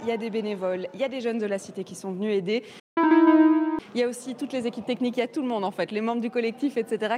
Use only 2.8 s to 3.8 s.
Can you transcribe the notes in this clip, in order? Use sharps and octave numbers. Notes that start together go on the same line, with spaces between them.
E4
D#4
E4
D#4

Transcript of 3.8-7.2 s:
Il y a aussi toutes les équipes techniques, il y a tout le monde en fait, les membres du collectif, etc.